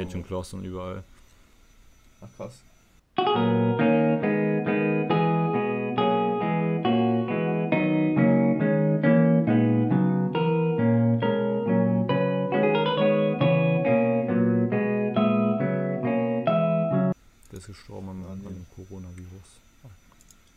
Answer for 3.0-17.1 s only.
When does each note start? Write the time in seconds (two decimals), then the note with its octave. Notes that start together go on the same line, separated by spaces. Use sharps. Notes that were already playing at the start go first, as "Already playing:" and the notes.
3.18 F#4
3.27 G#4
3.34 A#2 F#3 B3 A#4
3.79 D#3 A#3 C#4
4.22 D#3 G#3 B3
4.66 D#3 G#3 B3
5.10 E3 G#3 B3 G#4
5.53 B2 G#3 B3
5.97 B2 F#3 A#3 C#4 G#4
6.41 E3 G#3 B3
6.85 A#2 A#3 C#4 F#4
7.28 E3 G#3 B3
7.72 D#3 F#3 B3 D#4
8.16 C#3 F#3 A#3 C#4
8.60 D#3 G#3 C#4
9.04 E3 A#3 C#4
9.47 A#2 G#3 B3 D#4
9.91 C#3 F#3 B3
10.35 E3 B3 A#4
10.78 A#2 A#3 C#4
11.22 B2 G#3 C#4 A#4
11.66 A#2 F#3 C#4
12.09 C#3 F#3 C#4 B4
12.52 D#3 G#3 C#4 F#4
12.63 G#4
12.75 A#4
12.86 B4
12.97 D#3 G#3 B3 C#5
13.41 C#3 E3 B3 C#5
13.85 B2 A#3 C#4
14.28 A#2 F#3 B3
14.72 B2 G#3 B3
15.16 A#2 G#3 B3 E5
15.59 C#3 F#3 B3
16.03 B2 A#3 C#4
16.47 E3 G#3 B3 E5
16.91 C#3 F#3 C#4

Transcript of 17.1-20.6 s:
Der ist gestorben am, Ah, nee. Coronavirus.